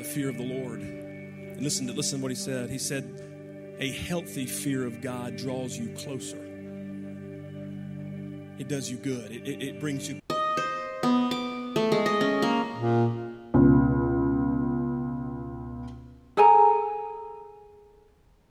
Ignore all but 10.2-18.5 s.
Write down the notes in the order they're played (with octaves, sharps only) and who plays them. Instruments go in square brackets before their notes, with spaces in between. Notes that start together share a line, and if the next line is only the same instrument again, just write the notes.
[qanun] D#5
C5
B3
D6
A3
G#3
D#5
C#4
A#3
[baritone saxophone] A#2
[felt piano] C#2 B2
[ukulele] G#4 A4 G#5 A#5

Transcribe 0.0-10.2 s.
the fear of the Lord. And listen to listen to what he said. He said, "A healthy fear of God draws you closer. It does you good. It, it, it brings you